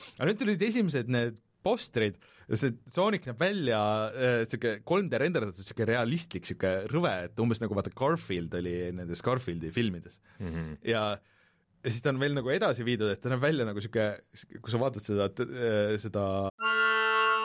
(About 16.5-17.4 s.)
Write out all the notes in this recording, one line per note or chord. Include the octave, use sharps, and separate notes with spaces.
A3 F6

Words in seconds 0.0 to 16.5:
aga nüüd tulid esimesed need postrid, see Sonic näeb välja niisugune äh, 3D renderdatud, niisugune realistlik, niisugune rõve, et umbes nagu vaata Garfield oli nendes Garfieldi filmides mm. -hmm. ja ja siis ta on veel nagu edasi viidud, et ta näeb välja nagu niisugune, kui sa vaatad seda, äh, seda